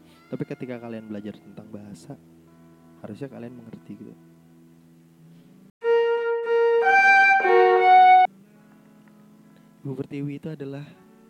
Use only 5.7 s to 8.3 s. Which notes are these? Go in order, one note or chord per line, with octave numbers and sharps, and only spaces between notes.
A#4
A#4
G5
F#4 A#4
F#5